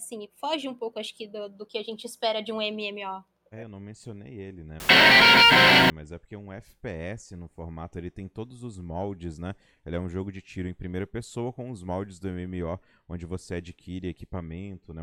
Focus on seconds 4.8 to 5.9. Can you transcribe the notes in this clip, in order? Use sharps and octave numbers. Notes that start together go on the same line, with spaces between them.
C3 F#3 A3 F#4
D4
D#4
G4
A#4
A#4
C3 D#3 F#3 C4
D4